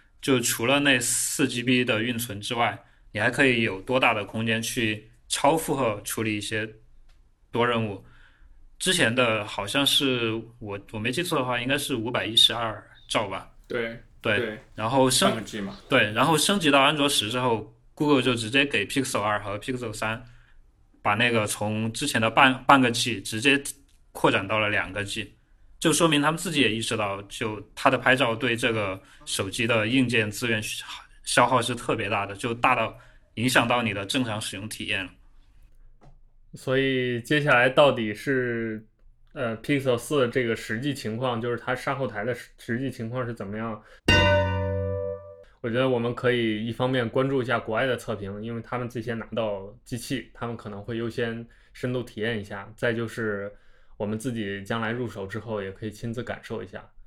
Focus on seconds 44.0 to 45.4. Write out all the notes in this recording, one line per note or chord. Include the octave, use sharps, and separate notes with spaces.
F#2 B4 D5 A#5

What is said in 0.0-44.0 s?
就除了那四 GB 的运存之外，你还可以有多大的空间去超负荷处理一些多任务。之前的好像是我我没记错的话，应该是五百一十二兆吧？对对，然后升对，然后升级到安卓十之后。Google 就直接给 Pixel 二和 Pixel 三，把那个从之前的半半个 G 直接 扩展到了两个 G，就说明他们自己也意识到，就它的拍照对这个手机的硬件资源消耗是特别大的，就大到影响到你的正常使用体验了。所以接下来到底是 呃 Pixel 四这个实际情况，就是它杀后台的实际情况是怎么样？